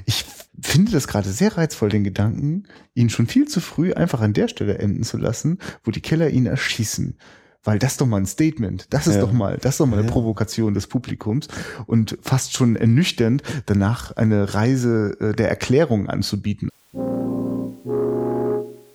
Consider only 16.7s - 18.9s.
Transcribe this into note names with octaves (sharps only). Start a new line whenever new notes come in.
A#1 A#2 G3 C4
B2 G#3 C#4 F4 G#4